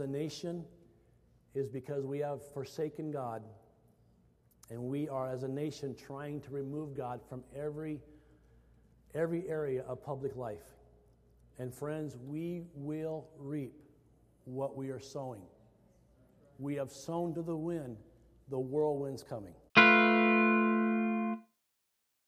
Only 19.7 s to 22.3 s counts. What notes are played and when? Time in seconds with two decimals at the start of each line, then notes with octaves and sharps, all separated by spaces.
19.77 A3 F4 B4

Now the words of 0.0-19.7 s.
a nation is because we have forsaken God and we are as a nation trying to remove God from every every area of public life. And friends, we will reap what we are sowing. We have sown to the wind, the whirlwind's coming.